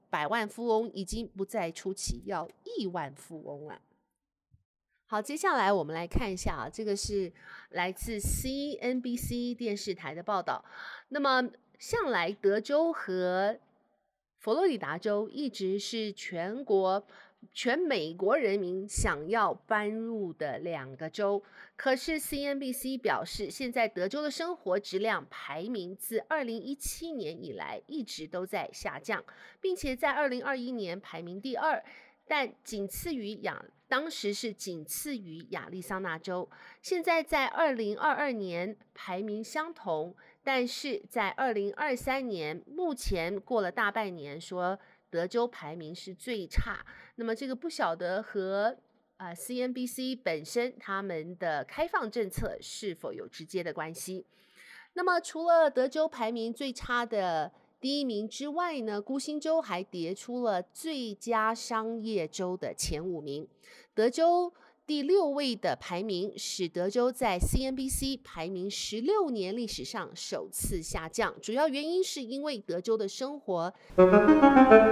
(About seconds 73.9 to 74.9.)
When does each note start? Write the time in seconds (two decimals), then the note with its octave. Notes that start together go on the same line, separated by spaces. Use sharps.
73.98 F#3
74.12 G#3
74.27 D#4
74.42 C#4
74.56 C4
74.71 A3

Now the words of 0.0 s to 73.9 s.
百万富翁已经不再初期，要亿万富翁了。好，接下来我们来看一下啊，这个是 来自 CNBC 电视台的报道。那么，向来德州和佛罗里达州一直是全国。全美国人民想要搬入的两个州，可是 CNBC 表示，现在德州的生活质量排名自2017年以来一直都在下降，并且在2021年排名第二，但仅次于亚，当时是仅次于亚利桑那州。现在在2022年排名相同，但是在2023年，目前过了大半年，说。德州排名是最差，那么这个不晓得和 啊、CNBC 本身他们的开放政策是否有直接的关系？那么除了德州排名最差的第一名之外呢，孤星州还跌出了最佳商业州的前五名，德州。第六位的排名使德州在 CNBC 排名十六年历史上首次下降，主要原因是因为德州的生活